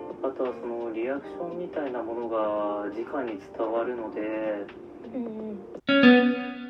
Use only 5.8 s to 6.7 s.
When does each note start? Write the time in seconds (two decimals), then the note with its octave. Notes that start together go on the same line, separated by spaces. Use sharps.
5.89 C#4
6.03 B3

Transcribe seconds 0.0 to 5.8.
あとはそのリアクションみたいなものが直に伝わるのでうんうん。